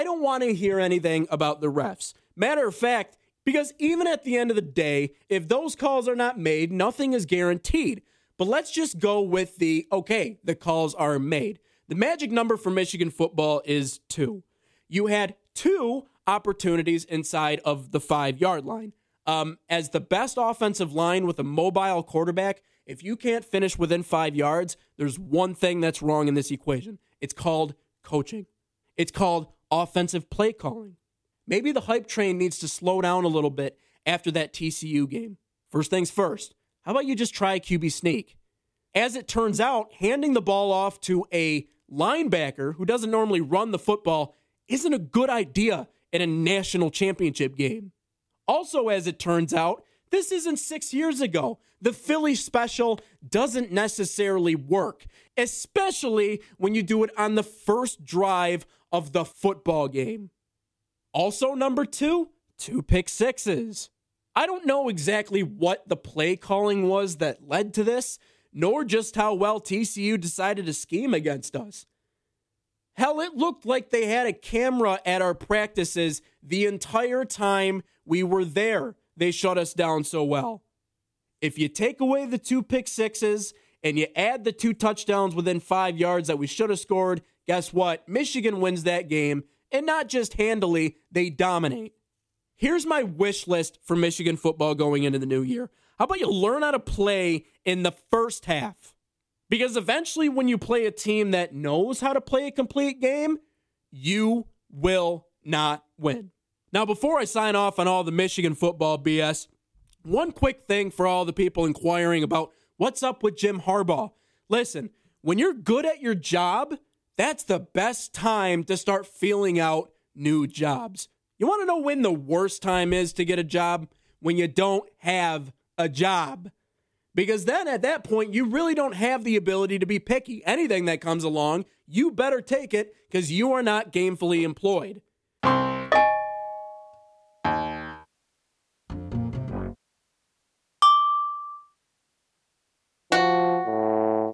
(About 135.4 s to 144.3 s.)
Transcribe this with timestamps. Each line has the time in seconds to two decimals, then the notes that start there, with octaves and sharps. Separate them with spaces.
135.43 C2 C4 C6
135.92 D#5 G#5 C#6
137.45 D#2
138.90 F2 D4
139.12 F2 A#2
139.33 G#1 C3
139.48 F#1
140.82 D6
143.12 F3 F#4
143.66 A2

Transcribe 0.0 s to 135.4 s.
don't want to hear anything about the refs. Matter of fact, because even at the end of the day, if those calls are not made, nothing is guaranteed. But let's just go with the okay, the calls are made. The magic number for Michigan football is two. You had two opportunities inside of the five yard line. Um, as the best offensive line with a mobile quarterback, if you can't finish within five yards, there's one thing that's wrong in this equation. It's called coaching, it's called offensive play calling. Maybe the hype train needs to slow down a little bit after that TCU game. First things first, how about you just try a QB sneak? As it turns out, handing the ball off to a linebacker who doesn't normally run the football isn't a good idea in a national championship game. Also, as it turns out, this isn't six years ago. The Philly special doesn't necessarily work, especially when you do it on the first drive of the football game. Also, number two, two pick sixes. I don't know exactly what the play calling was that led to this, nor just how well TCU decided to scheme against us. Hell, it looked like they had a camera at our practices the entire time we were there. They shut us down so well. If you take away the two pick sixes and you add the two touchdowns within five yards that we should have scored, guess what? Michigan wins that game. And not just handily, they dominate. Here's my wish list for Michigan football going into the new year. How about you learn how to play in the first half? Because eventually, when you play a team that knows how to play a complete game, you will not win. Now, before I sign off on all the Michigan football BS, one quick thing for all the people inquiring about what's up with Jim Harbaugh. Listen, when you're good at your job, that's the best time to start feeling out new jobs. You want to know when the worst time is to get a job? When you don't have a job. Because then at that point, you really don't have the ability to be picky. Anything that comes along, you better take it because you are not gamefully employed.